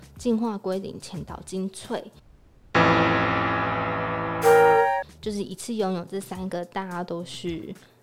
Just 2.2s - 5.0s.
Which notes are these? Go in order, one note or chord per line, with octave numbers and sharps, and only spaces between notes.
A1 F2 E3
A#4 C#5 G5 A#5